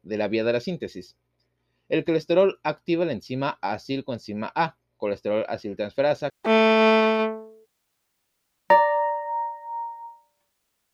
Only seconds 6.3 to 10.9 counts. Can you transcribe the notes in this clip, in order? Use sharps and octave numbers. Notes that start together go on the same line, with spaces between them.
A3
D5 A#5